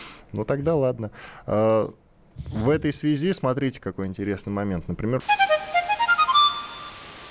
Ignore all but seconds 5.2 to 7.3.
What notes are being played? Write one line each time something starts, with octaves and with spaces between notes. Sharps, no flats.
G#5
G5
D#5
F5
G#5
A#5
F6
D#6
C6
D6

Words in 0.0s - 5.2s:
Ну тогда ладно. В этой связи смотрите, какой интересный момент. Например,